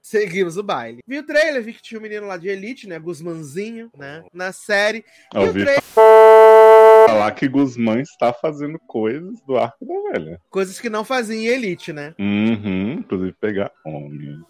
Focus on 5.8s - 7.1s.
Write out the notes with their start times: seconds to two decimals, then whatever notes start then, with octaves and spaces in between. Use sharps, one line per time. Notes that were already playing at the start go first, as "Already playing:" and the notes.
5.98 A3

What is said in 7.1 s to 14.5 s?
falar que Guzmán está fazendo coisas do arco da velha. Coisas que não faziam em Elite, né? Uhum, inclusive pegar homem.